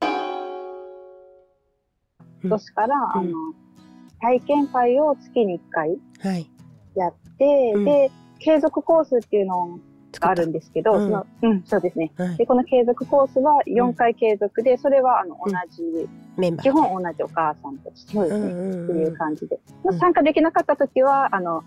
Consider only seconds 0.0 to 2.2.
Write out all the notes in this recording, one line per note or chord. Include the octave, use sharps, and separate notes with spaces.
C#4 F#4 G#4 G5